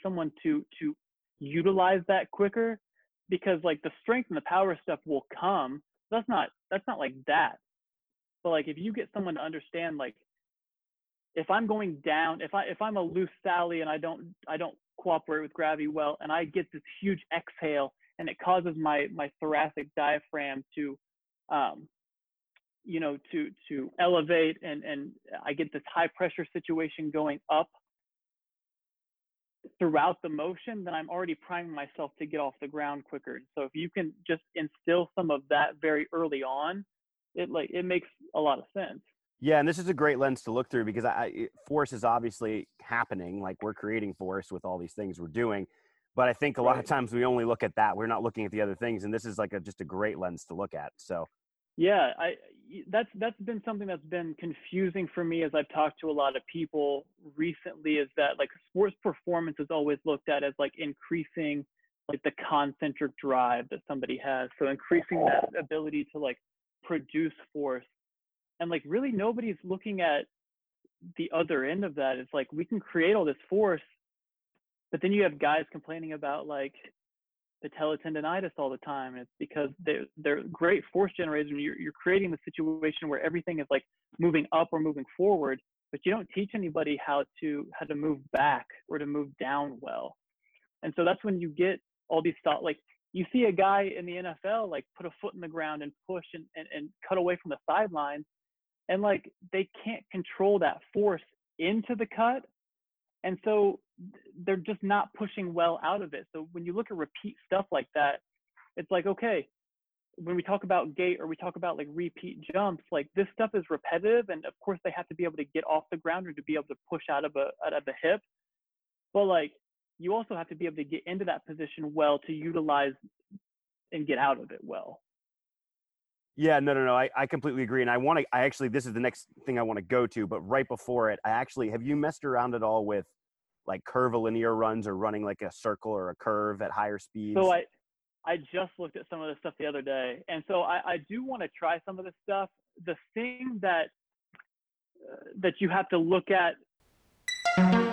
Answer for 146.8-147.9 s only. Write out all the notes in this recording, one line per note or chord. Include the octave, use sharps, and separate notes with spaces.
B6
F5
F#3
A#3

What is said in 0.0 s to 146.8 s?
someone to to utilize that quicker because like the strength and the power stuff will come. That's not that's not like that. But like if you get someone to understand like if I'm going down, if I if I'm a loose Sally and I don't I don't cooperate with gravity well and I get this huge exhale and it causes my my thoracic diaphragm to um you know to to elevate and and i get this high pressure situation going up throughout the motion then i'm already priming myself to get off the ground quicker so if you can just instill some of that very early on it like it makes a lot of sense Yeah, and this is a great lens to look through because I, I- force is obviously happening. Like we're creating force with all these things we're doing, but I think a lot of times we only look at that. We're not looking at the other things, and this is like a, just a great lens to look at. So Yeah, I that's that's been something that's been confusing for me as I've talked to a lot of people recently is that like sports performance is always looked at as like increasing like the concentric drive that somebody has. So increasing that ability to like produce force. And like really nobody's looking at the other end of that. It's like we can create all this force, but then you have guys complaining about like patella tendonitis all the time. It's because they're, they're great force generators and you're, you're creating the situation where everything is like moving up or moving forward, but you don't teach anybody how to, how to move back or to move down well. And so that's when you get all these thought, like you see a guy in the NFL, like put a foot in the ground and push and, and, and cut away from the sideline. And like, they can't control that force into the cut. And so they're just not pushing well out of it. So when you look at repeat stuff like that, it's like, okay, when we talk about gait or we talk about like repeat jumps, like this stuff is repetitive. And of course they have to be able to get off the ground or to be able to push out of a out of the hip. But like you also have to be able to get into that position well to utilize and get out of it well. yeah, no, no, no, I, I completely agree, and I want to. I actually, this is the next thing I want to go to, but right before it, I actually have you messed around at all with like curvilinear runs or running like a circle or a curve at higher speeds? So I, I just looked at some of this stuff the other day, and so I, I do want to try some of this stuff. The thing that uh, that you have to look at,